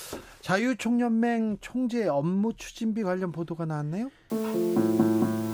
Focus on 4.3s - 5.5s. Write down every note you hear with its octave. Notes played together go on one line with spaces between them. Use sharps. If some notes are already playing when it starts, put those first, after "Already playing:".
A3
F3
A2
A2
A2